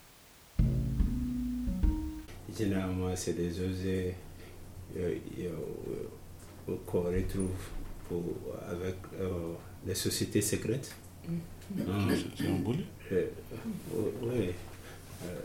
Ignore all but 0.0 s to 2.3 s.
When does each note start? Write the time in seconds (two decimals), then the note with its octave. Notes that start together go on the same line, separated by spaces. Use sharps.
0.59 A1 C3
1.00 B3
1.67 F#3
1.83 D#4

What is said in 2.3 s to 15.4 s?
généralement, c'est des objets euh, euh, qu'on retrouve avec les sociétés secrètes. Mm. C'est un boli Oui.